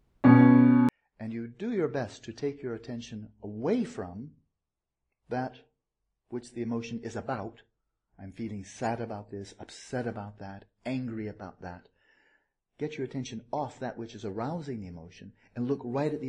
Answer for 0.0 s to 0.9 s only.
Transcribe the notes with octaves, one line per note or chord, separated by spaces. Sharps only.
B2 C#4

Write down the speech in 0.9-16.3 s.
and you do your best to take your attention away from that which the emotion is about. I'm feeling sad about this, upset about that, angry about that. Get your attention off that which is arousing the emotion and look right at the